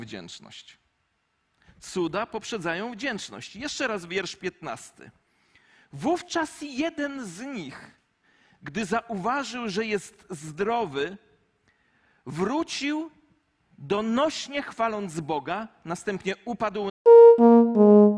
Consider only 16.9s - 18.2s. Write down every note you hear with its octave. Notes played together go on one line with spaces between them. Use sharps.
A#4
A#3
G#3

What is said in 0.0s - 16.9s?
wdzięczność. Cuda poprzedzają wdzięczność. Jeszcze raz wiersz 15. Wówczas jeden z nich, gdy zauważył, że jest zdrowy, wrócił donośnie chwaląc Boga, następnie upadł